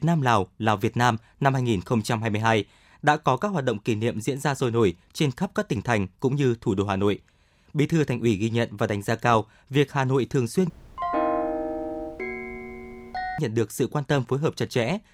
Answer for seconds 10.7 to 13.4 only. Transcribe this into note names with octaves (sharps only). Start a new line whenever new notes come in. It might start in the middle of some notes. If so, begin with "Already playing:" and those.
F5 C6
C4 D#4 E4 A#4 D#5 G5
A#3 F#4 C7 C#7
F#5 A#6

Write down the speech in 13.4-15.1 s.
nhận được sự quan tâm phối hợp chặt chẽ